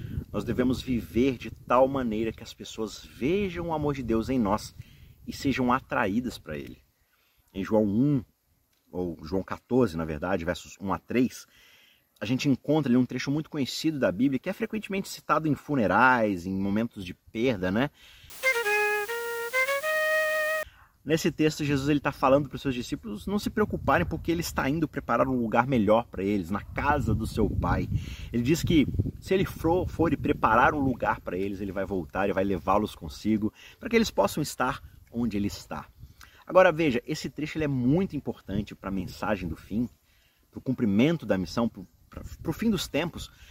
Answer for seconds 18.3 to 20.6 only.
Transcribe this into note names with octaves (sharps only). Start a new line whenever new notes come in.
C5
A#4
G#4
A#4
C5
C#5
D#5